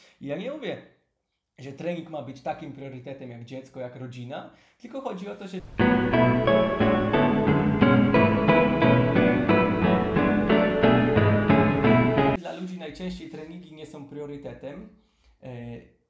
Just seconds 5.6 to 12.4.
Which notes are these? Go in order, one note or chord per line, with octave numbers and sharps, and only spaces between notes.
A2 F#3 B3
B2 A3 E4
F#3 A3 E4 G#4 C#5
A2 G#3 D4 F#4 C#5
D3 G#3 B3 E4 A4
F#2 D3 G#3
B2 G#3 C#4
G#2 E3 A3 E4 B4
E3 G#3 B3 E4 B4
B2 A3 C#4 E4 B4
A2 F#3 B3 D4
A2 F#3 A3 E4 B4
F#2 E3 A3 C#4 F#4
E3 G#3 B3 D4
F#3 A3 D4
B2 A3 D4 G#4
G#2 E3 G#3
F#2 D3 A3 C#4 G#4
B2 A3 E4
C#3 G#3 C#4 G#4